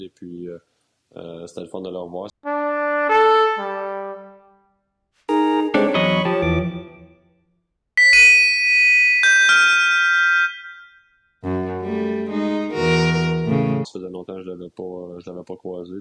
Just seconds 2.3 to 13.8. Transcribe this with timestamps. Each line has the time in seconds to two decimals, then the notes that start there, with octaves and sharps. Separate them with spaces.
2.46 D4
3.09 A4
3.59 G3
5.29 D#4 G#4 A#4 A#5
5.74 G3 G#3 C4 D4 A4 C#5
5.94 E2 F#3 D#5 B5 C#6
6.25 F3 G4 A5
6.42 E2 E3 D6
7.97 B6
8.13 D#7
9.23 G6
9.49 F6
11.43 F#2
11.81 G3 A3
12.30 G#3 D#4
12.73 E2 F#4 A#4
13.45 A2 C#3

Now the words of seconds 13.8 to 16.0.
Ça faisait longtemps que je l'avais pas, euh, je l'avais pas croisé.